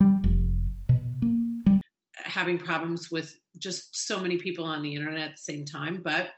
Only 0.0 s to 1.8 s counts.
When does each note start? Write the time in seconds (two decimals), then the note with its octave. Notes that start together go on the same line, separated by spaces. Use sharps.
0.01 G3
0.24 F1
0.89 B2
1.22 A#3
1.66 G3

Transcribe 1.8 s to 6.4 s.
having problems with just so many people on the internet at the same time, but